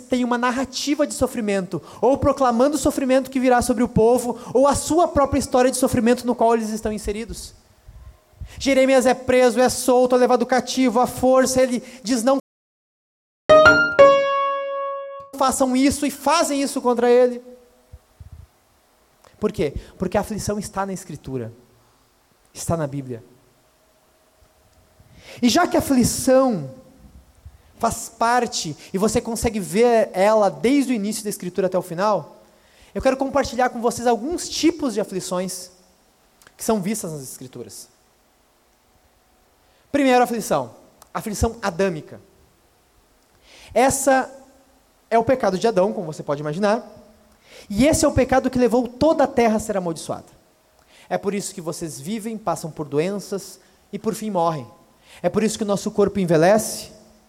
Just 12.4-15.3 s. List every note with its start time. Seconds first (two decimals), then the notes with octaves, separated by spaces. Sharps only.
13.49 D#5
13.66 F6
13.99 C#5